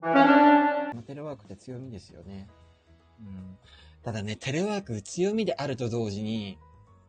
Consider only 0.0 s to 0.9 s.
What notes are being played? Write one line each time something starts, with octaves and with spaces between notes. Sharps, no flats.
E3
C#4
D4